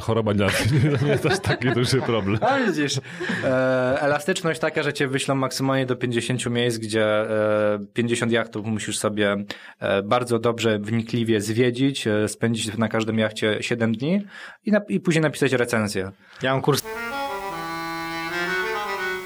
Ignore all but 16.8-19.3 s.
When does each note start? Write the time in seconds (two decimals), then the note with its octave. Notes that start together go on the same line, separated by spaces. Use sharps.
16.84 A3
16.95 A#3
17.11 C#4
17.28 G3
17.39 G3
17.51 E3
18.29 F3
18.46 F#3
18.63 A3
18.74 G#3
18.85 G3
18.96 F#3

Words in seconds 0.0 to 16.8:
choroba nie, nie jest aż taki duży problem. A widzisz, e, elastyczność taka, że cię wyślą maksymalnie do 50 miejsc, gdzie 50 jachtów musisz sobie bardzo dobrze, wnikliwie zwiedzić, spędzić na każdym jachcie 7 dni i, na, i później napisać recenzję. Ja mam kurs